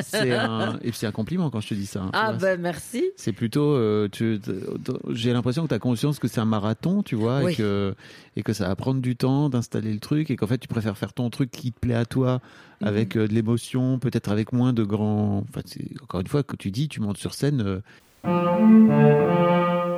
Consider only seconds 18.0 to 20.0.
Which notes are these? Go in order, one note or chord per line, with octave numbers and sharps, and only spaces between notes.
F3
A3
D3
F3